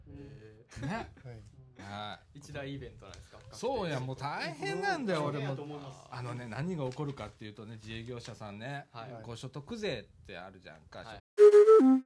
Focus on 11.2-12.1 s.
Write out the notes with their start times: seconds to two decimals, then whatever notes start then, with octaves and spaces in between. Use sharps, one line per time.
11.39 G#4
11.52 G#4
11.66 A4
11.80 C4